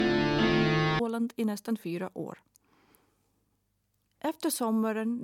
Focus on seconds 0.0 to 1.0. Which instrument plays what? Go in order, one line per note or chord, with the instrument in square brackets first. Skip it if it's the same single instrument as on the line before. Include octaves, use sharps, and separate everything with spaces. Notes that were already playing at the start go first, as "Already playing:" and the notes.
Already playing: [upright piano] A2 A3 C4 F4 [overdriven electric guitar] D3
[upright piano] A2 A3 C4 F4 [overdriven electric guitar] D#3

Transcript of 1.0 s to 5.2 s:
Åland i nästan fyra år. Efter sommaren,